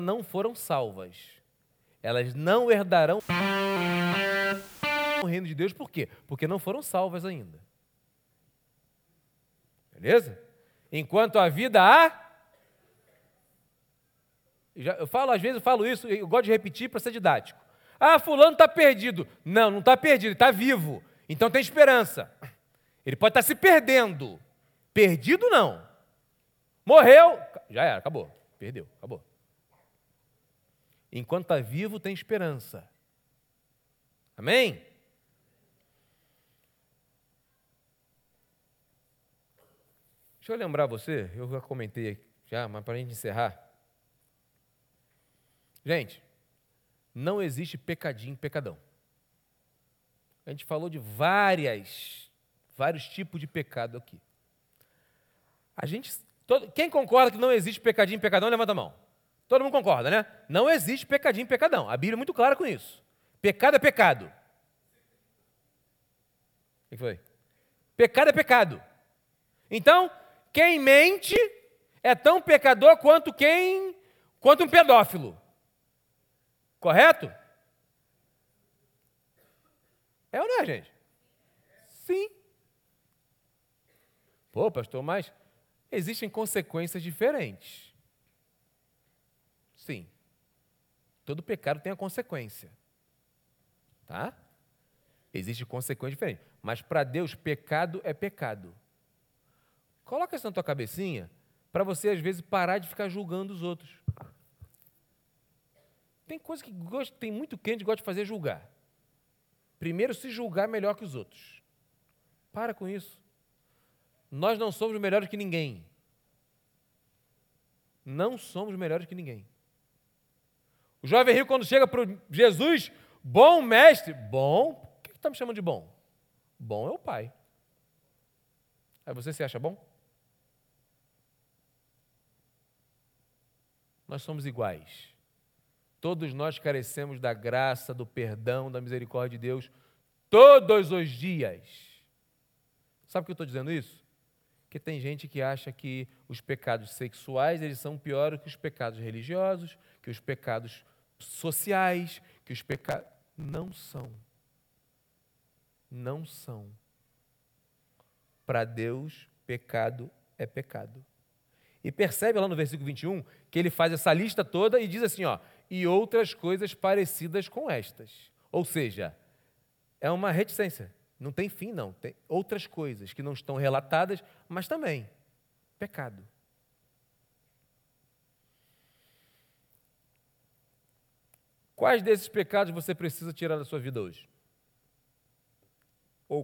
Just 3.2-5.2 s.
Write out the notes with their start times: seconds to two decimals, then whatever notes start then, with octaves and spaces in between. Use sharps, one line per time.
3.30 F3
3.41 G3
3.76 F3
4.13 G3
4.84 D4